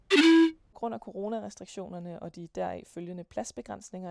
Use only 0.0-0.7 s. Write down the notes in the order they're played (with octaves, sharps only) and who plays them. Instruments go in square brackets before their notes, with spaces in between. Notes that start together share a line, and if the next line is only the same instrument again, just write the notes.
[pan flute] G4
D4
E4